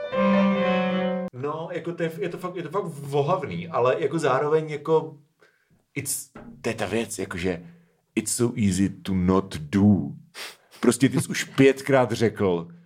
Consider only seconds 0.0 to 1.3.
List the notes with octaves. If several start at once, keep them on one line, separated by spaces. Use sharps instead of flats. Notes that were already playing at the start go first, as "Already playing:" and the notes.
Already playing: B4 D5
G3 C5
D5
F#3 C5
C5